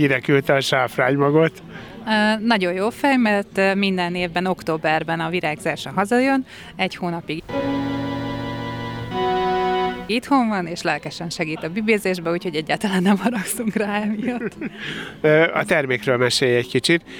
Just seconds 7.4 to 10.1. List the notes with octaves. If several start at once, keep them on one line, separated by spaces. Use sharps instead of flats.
E2 A#2 C#4 B4
F#3 B3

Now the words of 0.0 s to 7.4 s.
ide küldte a sáfránymagot. Nagyon jó fej, mert minden évben októberben a virágzása hazajön, egy hónapig